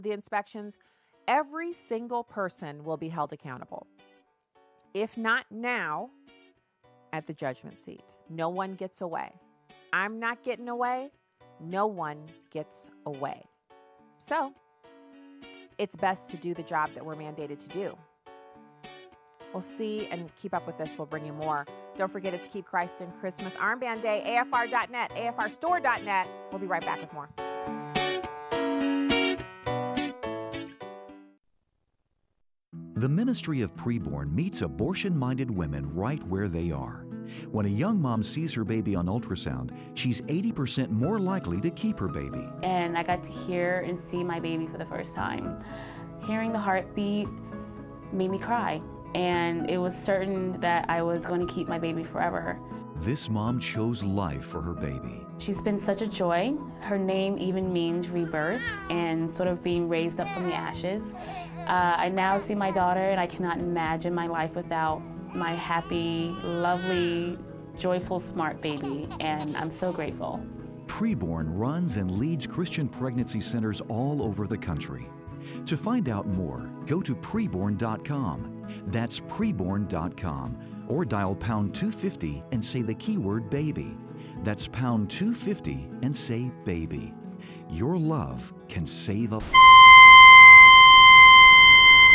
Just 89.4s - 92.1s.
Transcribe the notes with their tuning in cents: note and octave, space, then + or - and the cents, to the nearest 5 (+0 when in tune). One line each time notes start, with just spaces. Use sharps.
C6 -10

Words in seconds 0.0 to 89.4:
of the inspections, every single person will be held accountable. If not now, at the judgment seat. No one gets away. I'm not getting away. No one gets away. So, it's best to do the job that we're mandated to do. We'll see and keep up with this. We'll bring you more. Don't forget it's Keep Christ in Christmas Armband Day, AFR.net, AFRstore.net. We'll be right back with more. The Ministry of Preborn meets abortion minded women right where they are. When a young mom sees her baby on ultrasound, she's 80% more likely to keep her baby. And I got to hear and see my baby for the first time. Hearing the heartbeat made me cry, and it was certain that I was going to keep my baby forever. This mom chose life for her baby. She's been such a joy. Her name even means rebirth and sort of being raised up from the ashes. Uh, I now see my daughter, and I cannot imagine my life without my happy, lovely, joyful, smart baby, and I'm so grateful. Preborn runs and leads Christian pregnancy centers all over the country. To find out more, go to preborn.com. That's preborn.com. Or dial pound 250 and say the keyword baby. That's pound 250 and say baby. Your love can save a